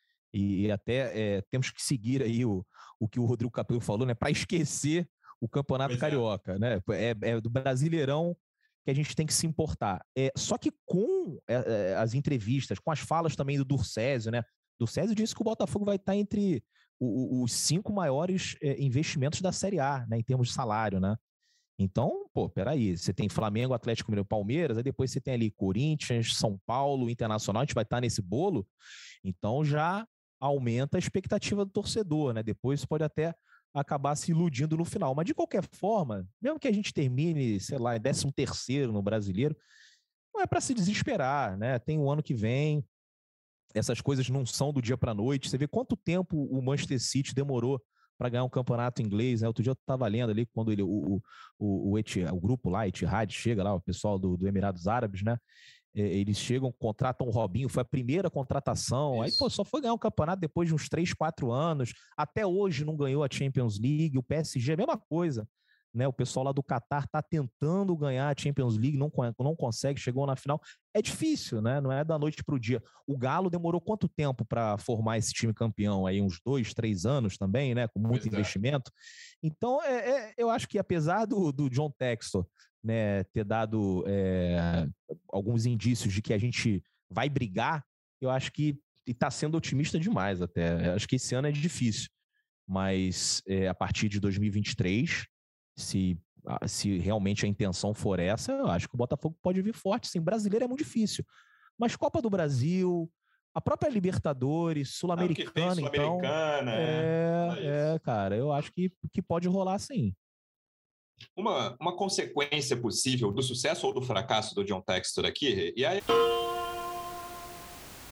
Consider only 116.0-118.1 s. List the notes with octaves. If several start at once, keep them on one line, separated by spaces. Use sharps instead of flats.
F4 A#4 C6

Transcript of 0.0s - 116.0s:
E, até é, temos que seguir aí o, o que o Rodrigo Capello falou, né? Para esquecer o Campeonato pois é. Carioca, é. né? É, é, do Brasileirão que a gente tem que se importar. É, só que com é, é, as entrevistas, com as falas também do Durcésio, né? Durcésio disse que o Botafogo vai estar entre o, o, os cinco maiores investimentos da Série A, né? Em termos de salário, né? Então, pô, peraí, você tem Flamengo, Atlético Mineiro, Palmeiras, aí depois você tem ali Corinthians, São Paulo, Internacional, a gente vai estar nesse bolo, então já aumenta a expectativa do torcedor, né? Depois pode até acabar se iludindo no final. Mas de qualquer forma, mesmo que a gente termine, sei lá, em 13 terceiro no brasileiro, não é para se desesperar, né? Tem o um ano que vem, essas coisas não são do dia para noite. Você vê quanto tempo o Manchester City demorou para ganhar um campeonato inglês. Né? Outro dia eu estava lendo ali quando ele, o, o, o, o, o grupo lá, Etihad, chega lá, o pessoal do, do Emirados Árabes, né? Eles chegam, contratam o Robinho, foi a primeira contratação. Isso. Aí, pô, só foi ganhar um campeonato depois de uns 3, 4 anos. Até hoje não ganhou a Champions League. O PSG, a mesma coisa. Né? O pessoal lá do Qatar está tentando ganhar a Champions League, não, não consegue, chegou na final. É difícil, né? Não é da noite para o dia. O Galo demorou quanto tempo para formar esse time campeão? Aí uns dois, três anos também, né? Com muito é. investimento. Então, é, é, eu acho que apesar do, do John Textor né, ter dado é, alguns indícios de que a gente vai brigar, eu acho que está sendo otimista demais até. Eu acho que esse ano é difícil, mas é, a partir de 2023 se, se realmente a intenção for essa, eu acho que o Botafogo pode vir forte. Sim, brasileiro é muito difícil. Mas Copa do Brasil, a própria Libertadores, Sul-Americana, ah, Sul então. É, é, é, cara, eu acho que, que pode rolar sim. Uma, uma consequência possível do sucesso ou do fracasso do John Textor aqui, e aí